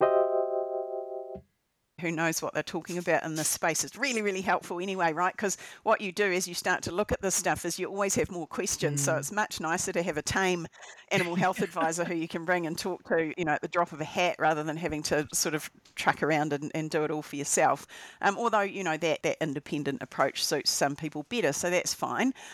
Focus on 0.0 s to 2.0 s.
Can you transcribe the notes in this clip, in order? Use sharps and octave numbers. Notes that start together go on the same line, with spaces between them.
F#4 G4 C5 D#5 E5 G5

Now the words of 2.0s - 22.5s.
who knows what they're talking about in this space is really, really helpful anyway, right? Because what you do as you start to look at this stuff is you always have more questions. Mm. So it's much nicer to have a tame animal health advisor who you can bring and talk to, you know, at the drop of a hat rather than having to sort of truck around and, and do it all for yourself. Um, although, you know, that, that independent approach suits some people better, so that's fine.